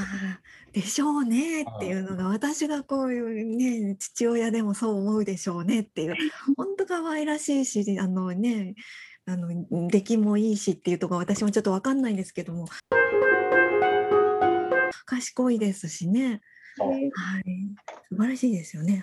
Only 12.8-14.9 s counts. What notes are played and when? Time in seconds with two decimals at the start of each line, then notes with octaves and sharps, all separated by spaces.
12.92 A#4 C5
13.12 G#4
13.22 C5
13.31 F#4
13.52 F4 C5
13.71 G#4
13.82 F#5
13.92 G#4
14.11 F#4 G#4
14.42 F4 F#5
14.72 C5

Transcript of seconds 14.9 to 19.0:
賢いですしねはい。素晴らしいですよね。